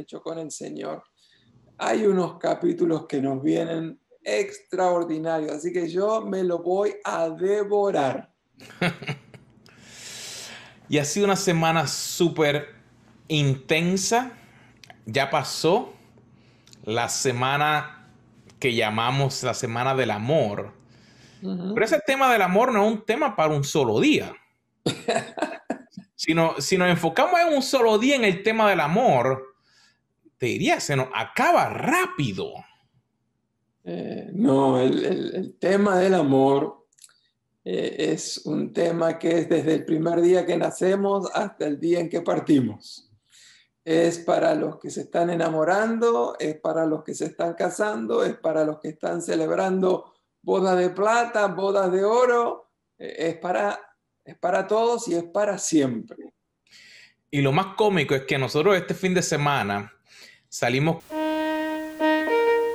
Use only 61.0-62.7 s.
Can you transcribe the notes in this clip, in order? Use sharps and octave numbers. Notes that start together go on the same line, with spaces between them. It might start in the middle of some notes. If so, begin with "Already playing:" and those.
D#4
D#4
A#4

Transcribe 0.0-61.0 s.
hecho con el Señor. Hay unos capítulos que nos vienen extraordinario. Así que yo me lo voy a devorar. y ha sido una semana súper intensa. Ya pasó la semana que llamamos la semana del amor. Pero ese tema del amor no es un tema para un solo día. si, si nos enfocamos en un solo día en el tema del amor, te diría, se nos acaba rápido. Eh, no, el, tema del amor eh, es un tema que es desde el primer día que nacemos hasta el día en que partimos. Es para los que se están enamorando, es para los que se están casando, es para los que están celebrando bodas de plata, bodas de oro, eh, es, para, es para todos y es para siempre. Y lo más cómico es que nosotros este fin de semana salimos